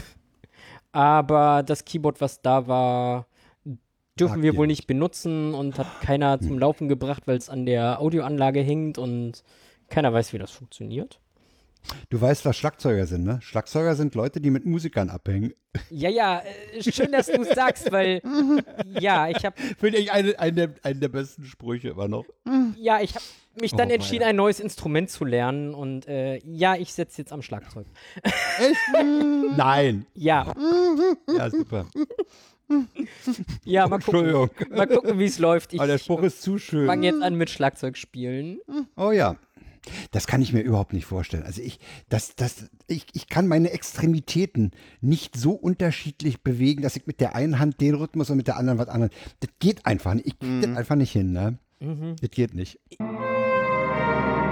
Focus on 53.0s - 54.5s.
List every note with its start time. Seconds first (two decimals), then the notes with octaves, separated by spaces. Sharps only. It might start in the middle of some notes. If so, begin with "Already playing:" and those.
Already playing: A#2 A3
53.20 C5
53.57 D2 C3 D#3 G3
53.95 A#4